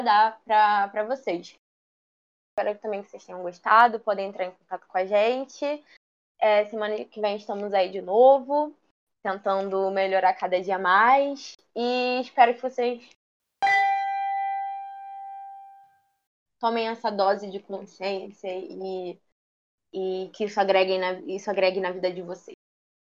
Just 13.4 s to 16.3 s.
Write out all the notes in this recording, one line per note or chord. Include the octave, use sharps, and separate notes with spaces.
G5 B6